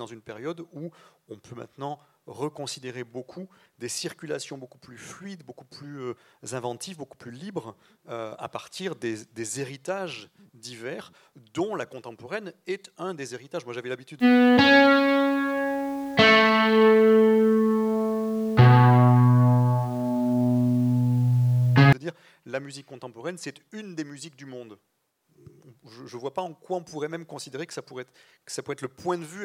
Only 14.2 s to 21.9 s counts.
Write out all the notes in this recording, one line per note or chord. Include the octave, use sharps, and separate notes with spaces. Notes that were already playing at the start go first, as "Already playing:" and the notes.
Already playing: B3
C#4
A3
B2
C#3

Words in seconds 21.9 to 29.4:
de dire la musique contemporaine c'est une des musiques du monde. Je ne vois pas en quoi on pourrait même considérer que ça pourrait, que ça pourrait être le point de vue